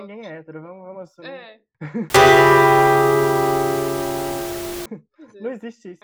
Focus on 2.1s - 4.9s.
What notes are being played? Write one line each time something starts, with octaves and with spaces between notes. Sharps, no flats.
C#3 F4 G4 B4 E5 E6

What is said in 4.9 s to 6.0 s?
É. Não existe isso.